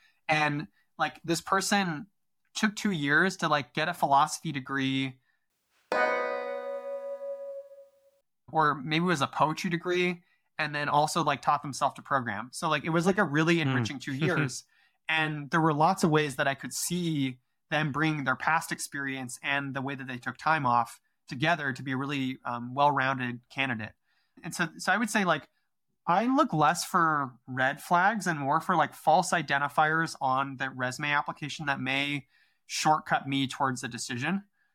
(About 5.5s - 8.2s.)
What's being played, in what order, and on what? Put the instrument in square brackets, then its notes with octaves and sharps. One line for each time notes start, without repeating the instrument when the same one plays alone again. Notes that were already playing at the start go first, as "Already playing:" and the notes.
[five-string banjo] B3 [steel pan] C5 D#5 F#5 [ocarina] C#5